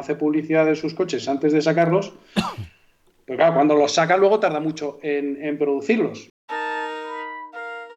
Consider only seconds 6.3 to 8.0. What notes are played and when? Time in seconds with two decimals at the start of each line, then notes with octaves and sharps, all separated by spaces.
6.49 D#4 A#4 A5
7.05 B5
7.53 A#4 F5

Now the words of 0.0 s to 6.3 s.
hace publicidad de sus coches antes de sacarlos. Pero claro, cuando los saca luego tarda mucho en, en producirlos.